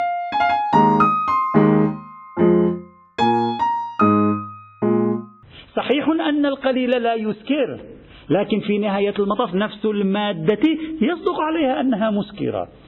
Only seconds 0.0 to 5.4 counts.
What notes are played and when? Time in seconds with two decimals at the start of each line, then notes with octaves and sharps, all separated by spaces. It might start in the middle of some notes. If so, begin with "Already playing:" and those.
Already playing: F5
0.32 G#5
0.40 F5
0.49 G#5
0.73 D#2 D#3 G#3 A#5
1.00 D#6
1.28 C6
1.54 D#2 D#3 G#3
2.37 F2 F3 G#3
3.18 A#2 A#3 G#5
3.59 A#5
3.99 G#2 G#3 D#6
4.82 A#2 G#3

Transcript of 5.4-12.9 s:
صحيح أن القليل لا يسكر لكن في نهاية المطاف نفس المادة يصدق عليها أنها مسكرة.